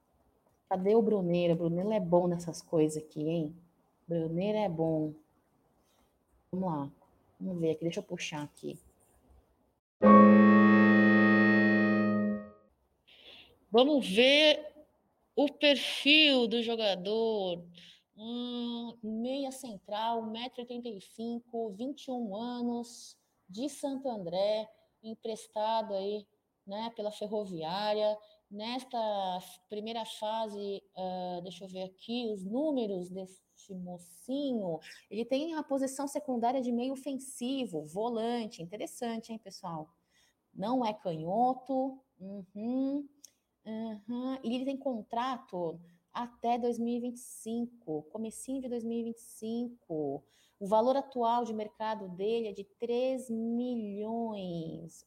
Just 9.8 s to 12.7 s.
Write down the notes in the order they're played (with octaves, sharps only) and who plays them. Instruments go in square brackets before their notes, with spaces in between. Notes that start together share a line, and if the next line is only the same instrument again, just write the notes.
[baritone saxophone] A2 [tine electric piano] G#3 G#4 [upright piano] C5 C#5 C#6 [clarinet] D#5